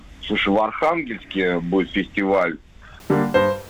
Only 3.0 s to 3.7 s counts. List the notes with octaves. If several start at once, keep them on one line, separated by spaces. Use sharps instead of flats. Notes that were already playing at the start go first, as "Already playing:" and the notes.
D3 G3 A#3
G2 C5